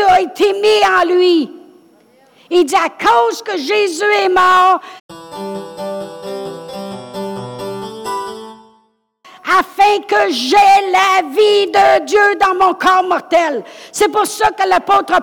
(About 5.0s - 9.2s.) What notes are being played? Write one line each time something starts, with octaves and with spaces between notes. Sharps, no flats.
E3
G3 D4
E3
G3 D4
E3
G3 C4
E3
G3 C4
B2
G3 D4
B2
G3 D4
A3
E4 G4 B4 E5
A3